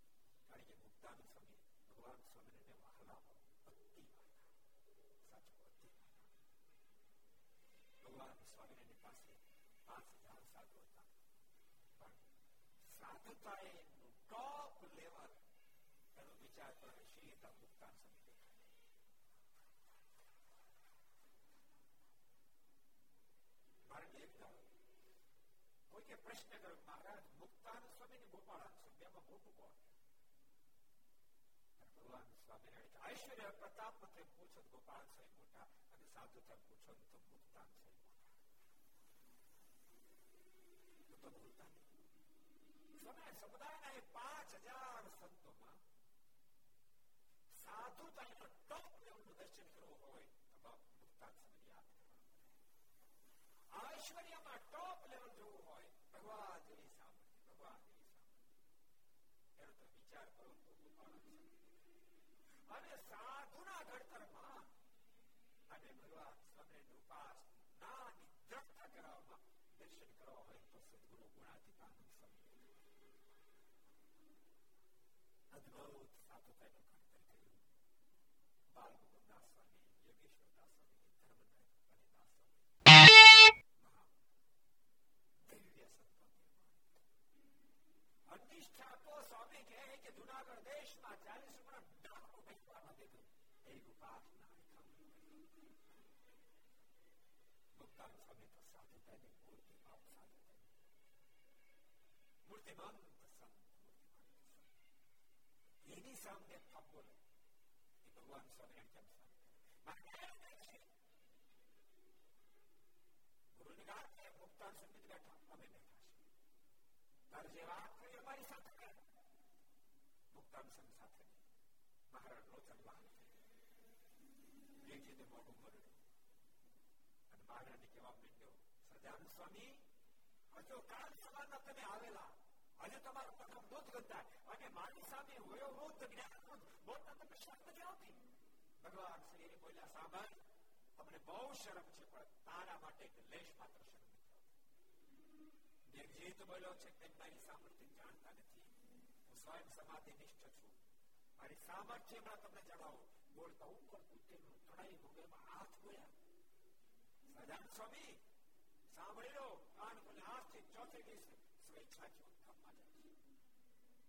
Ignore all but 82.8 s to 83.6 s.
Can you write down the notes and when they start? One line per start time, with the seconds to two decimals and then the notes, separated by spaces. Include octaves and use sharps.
82.88 D#3
83.08 A4